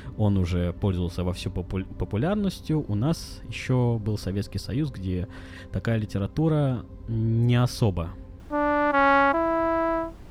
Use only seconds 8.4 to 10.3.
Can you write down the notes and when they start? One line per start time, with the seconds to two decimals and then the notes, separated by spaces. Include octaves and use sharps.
8.52 D4
8.93 C#4
9.34 E4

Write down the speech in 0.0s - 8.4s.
он уже пользовался во всю попу- популярностью, у нас еще был Советский Союз, где такая литература не особо